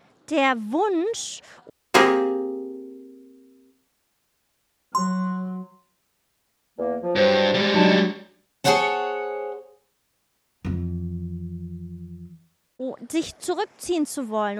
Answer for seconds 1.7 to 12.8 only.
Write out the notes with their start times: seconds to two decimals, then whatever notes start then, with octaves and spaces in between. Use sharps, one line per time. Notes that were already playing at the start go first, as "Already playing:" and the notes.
1.94 A#3 C4 G4 G#4
4.95 F#3 C6
6.77 E2 A#3
7.03 F3
7.16 G2 E3 F#3 C5
7.54 G3 G#3
7.74 F#3 D4 D#4 A5
8.64 G#4 A4 C5 C#5 F#5 A5
10.65 F2 E3